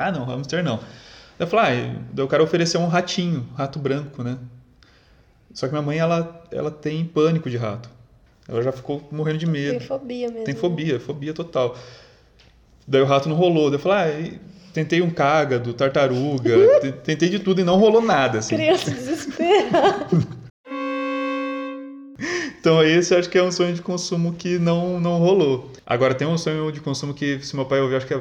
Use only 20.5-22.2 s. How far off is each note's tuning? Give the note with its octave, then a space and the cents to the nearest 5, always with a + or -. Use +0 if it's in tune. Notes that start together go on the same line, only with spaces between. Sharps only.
C#4 +0 C5 +0